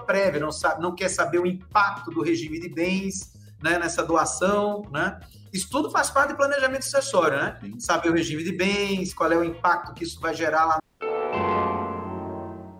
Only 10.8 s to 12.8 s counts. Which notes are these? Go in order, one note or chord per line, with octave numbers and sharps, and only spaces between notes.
D#2 B2 A4
F#2 F3 G#3 A3 A5 C6
A2 D#3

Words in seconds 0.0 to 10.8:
prévia, não, sabe, não quer saber o impacto do regime de bens né, nessa doação, né? Isso tudo faz parte do planejamento sucessório, né? Saber o regime de bens, qual é o impacto que isso vai gerar lá